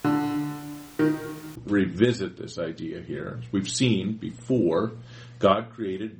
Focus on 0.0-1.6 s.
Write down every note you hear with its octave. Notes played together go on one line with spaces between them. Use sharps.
D3
D#3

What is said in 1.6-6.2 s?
revisit this idea here. We've seen before, God created